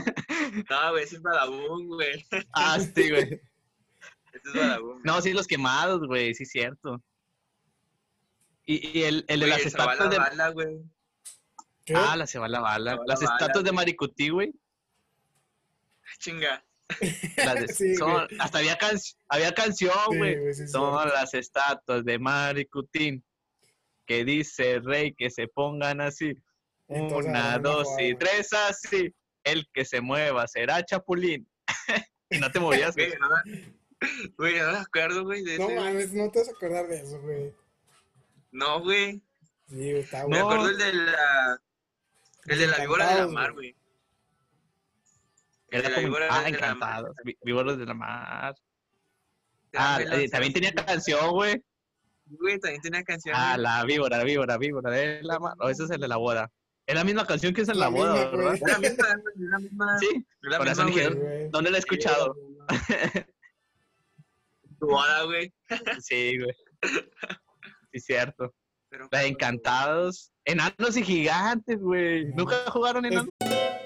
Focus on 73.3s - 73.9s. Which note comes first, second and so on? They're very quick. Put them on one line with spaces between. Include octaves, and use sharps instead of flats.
F#5 E5 C5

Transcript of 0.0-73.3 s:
No, güey, ese es Badabun, güey. Ah, sí, güey. Ese es Badabun. No, sí, los quemados, güey, sí, cierto. Y, y el, el de Güey, las estatuas la de. bala, güey. ¿Qué? Ah, la se va la bala. Se va la Las bala, estatuas de güey. Maricutí, güey. Chinga. Las de- Sí, son- hasta había, can- había canción, güey. güey, sí, sí. Son las estatuas de Maricutín. Que dice el rey que se pongan así. Entonces, Una, dos y tres así. El que se mueva será Chapulín. y no te movías, güey. Güey, no, me- me acuerdo, güey, de No ese. mames, no te vas a acordar de eso, güey. No, güey. Sí, está Me No. bueno. acuerdo el de la. El de la víbora de la mar, güey. Era como, víbora ah, de la mar. encantados. Víboras de la mar. Ah, eh, también tenía canción, güey. Güey, también tenía canción. Ah, güey. la víbora, víbora, víbora de la mar. O ese es el de la boda. Es la misma canción que es en la, La boda, ¿verdad? Es la misma, güey, es la misma. Sí, es la por misma, güey. ¿dónde la he escuchado? Tu boda, güey. Sí, güey. Sí, cierto. Pero- La de Encantados. Enanos y gigantes, güey. ¿Nunca jugaron enanos?